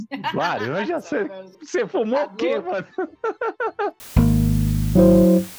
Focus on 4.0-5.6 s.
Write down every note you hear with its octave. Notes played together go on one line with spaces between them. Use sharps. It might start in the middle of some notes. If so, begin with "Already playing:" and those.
G#1 A#3
F#3 E4 C5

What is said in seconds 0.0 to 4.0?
Laranja, você fumou o quê, mano?